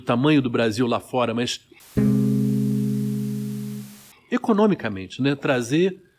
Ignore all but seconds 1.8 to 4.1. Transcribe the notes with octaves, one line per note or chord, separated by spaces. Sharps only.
C3 G#3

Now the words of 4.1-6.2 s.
economicamente, né, trazer